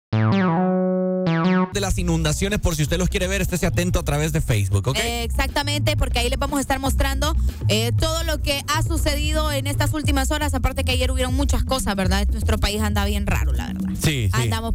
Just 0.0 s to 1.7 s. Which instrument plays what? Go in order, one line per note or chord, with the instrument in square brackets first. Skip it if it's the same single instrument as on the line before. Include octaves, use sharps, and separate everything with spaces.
[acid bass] A2
G3
F#3
E3
F#3
E3
F#3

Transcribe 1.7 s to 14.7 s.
de las inundaciones, por si usted los quiere ver, estése atento a través de Facebook, ¿ok? Eh, Exactamente, porque ahí les vamos a estar mostrando eh, todo lo que ha sucedido en estas últimas horas. Aparte que ayer hubieron muchas cosas, ¿verdad? Nuestro país anda bien raro, la verdad. sí, sí. Andamos